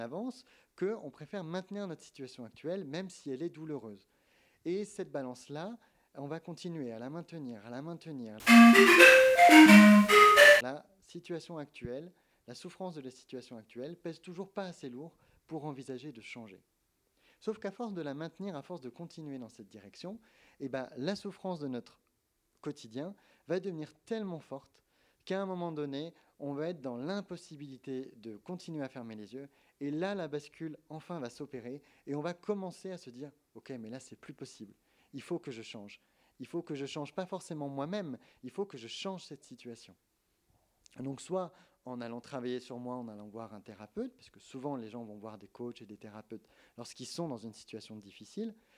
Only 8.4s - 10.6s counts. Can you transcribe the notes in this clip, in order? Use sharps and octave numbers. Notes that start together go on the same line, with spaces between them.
A#3
G4
F4
C5
F5
D#4
G#3
G#4
D5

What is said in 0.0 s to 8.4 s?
avance, qu'on préfère maintenir notre situation actuelle, même si elle est douloureuse. Et cette balance-là, on va continuer à la maintenir, à la maintenir.